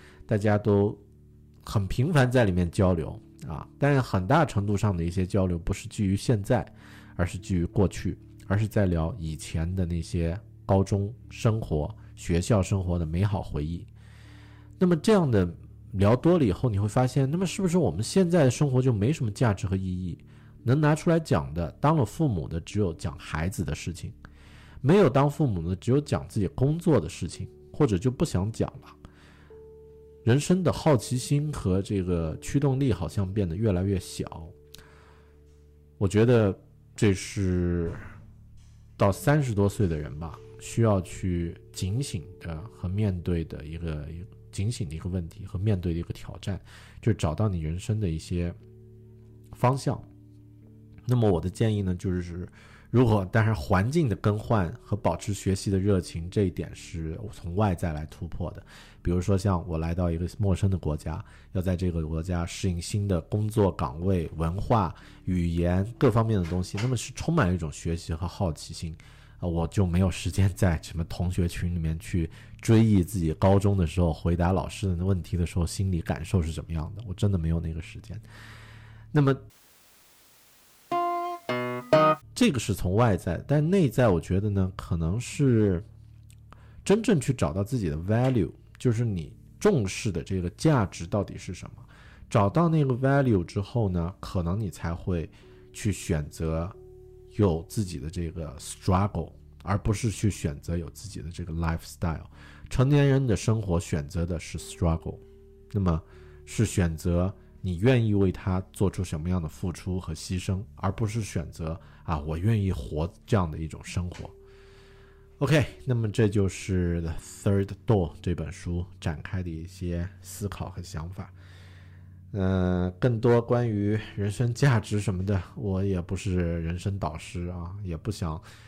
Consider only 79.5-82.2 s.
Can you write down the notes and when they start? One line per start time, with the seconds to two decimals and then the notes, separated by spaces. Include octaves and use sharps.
80.92 F4
81.49 B2
81.93 D#3 F#3 D#5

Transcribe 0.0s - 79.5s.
大家都很频繁在里面交流啊，但是很大程度上的一些交流不是基于现在，而是基于过去，而是在聊以前的那些高中生活、学校生活的美好回忆。那么这样的聊多了以后，你会发现，那么是不是我们现在的生活就没什么价值和意义？能拿出来讲的，当了父母的只有讲孩子的事情，没有当父母的只有讲自己工作的事情，或者就不想讲了。人生的好奇心和这个驱动力好像变得越来越小。我觉得这是到三十多岁的人吧，需要去警醒的和面对的一个警醒的一个问题和面对的一个挑战，就是找到你人生的一些方向。那么我的建议呢，就是如果但是环境的更换和保持学习的热情，这一点是从外在来突破的。比如说像我来到一个陌生的国家，要在这个国家适应新的工作岗位、文化、语言各方面的东西，那么是充满一种学习和好奇心啊，我就没有时间在什么同学群里面去追忆自己高中的时候回答老师的问题的时候心理感受是怎么样的，我真的没有那个时间。那么